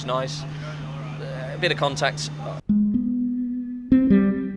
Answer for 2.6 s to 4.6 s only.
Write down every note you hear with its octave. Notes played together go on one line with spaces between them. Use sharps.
G#3
B3
C4
G3